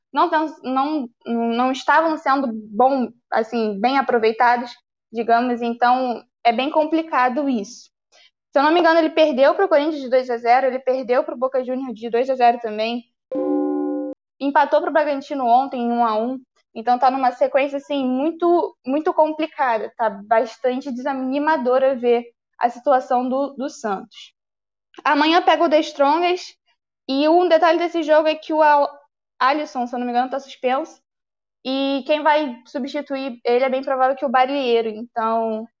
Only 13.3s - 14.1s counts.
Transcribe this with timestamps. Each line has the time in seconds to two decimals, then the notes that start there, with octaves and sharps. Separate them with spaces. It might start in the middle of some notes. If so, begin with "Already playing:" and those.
13.32 C5
13.35 D4
13.38 F#4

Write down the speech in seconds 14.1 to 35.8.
empatou para o Bragantino ontem em 1 a 1 então está numa sequência assim muito muito complicada, tá bastante desanimadora ver a situação do, do Santos. Amanhã pega o The Strongest e um detalhe desse jogo é que o Alisson, se eu não me engano, está suspenso. E quem vai substituir ele é bem provável que o Barieiro. Então,